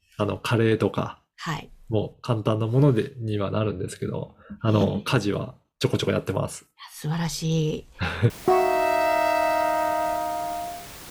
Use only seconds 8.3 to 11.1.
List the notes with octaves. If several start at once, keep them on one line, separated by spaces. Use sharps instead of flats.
D#4 F#4 E5 F5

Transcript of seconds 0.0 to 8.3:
あの、カレーとか、はい。もう簡単なものでにはなるんですけど、あうの、ん家事はちょこちょこやってます。素晴らしい。